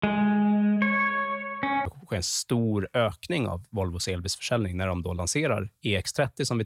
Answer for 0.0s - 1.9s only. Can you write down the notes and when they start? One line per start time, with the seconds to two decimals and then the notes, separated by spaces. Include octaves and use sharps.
0.03 G#3
0.82 C#5
1.63 C#4